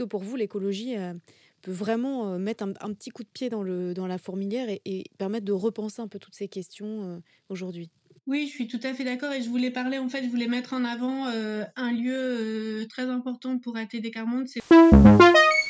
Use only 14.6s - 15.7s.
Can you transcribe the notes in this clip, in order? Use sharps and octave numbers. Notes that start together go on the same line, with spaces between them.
E4
C#2
G#2
F4
D#5
C#7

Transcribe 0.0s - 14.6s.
que pour vous, l'écologie peut vraiment mettre un, petit coup de pied dans, le, dans la fourmilière et permettre de repenser un peu toutes ces questions aujourd'hui? Oui, je suis tout à fait d'accord et je voulais parler, en fait, je voulais mettre en avant euh, un lieu euh, très important pour ATD Carmonde. C'est